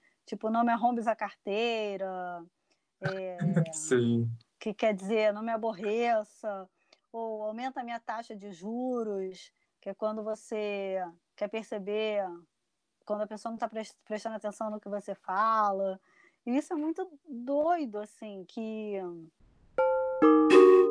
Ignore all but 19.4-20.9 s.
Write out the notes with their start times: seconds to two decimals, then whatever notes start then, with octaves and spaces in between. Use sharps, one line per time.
19.78 C5 A5
20.22 D#4 A#4 D6
20.51 D4 F#4 G4 A#4